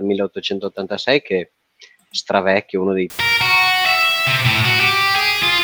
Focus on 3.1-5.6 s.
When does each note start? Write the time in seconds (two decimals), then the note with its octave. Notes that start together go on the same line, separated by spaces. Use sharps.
3.20 A#4
3.42 F#4
3.86 E5
4.27 C3
4.45 A2
4.65 F#4
4.80 G4
5.16 G#4
5.43 F4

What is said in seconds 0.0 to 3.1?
1886, che stravecchio, uno dei